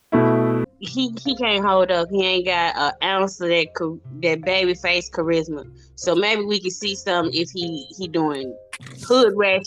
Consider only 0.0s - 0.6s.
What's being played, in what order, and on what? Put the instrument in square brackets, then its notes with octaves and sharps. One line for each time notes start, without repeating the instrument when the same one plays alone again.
[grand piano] B2 A3 E4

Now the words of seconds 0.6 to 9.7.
he he can't hold up. He ain't got an ounce of that that baby face charisma. So maybe we can see some if he he doing hood rat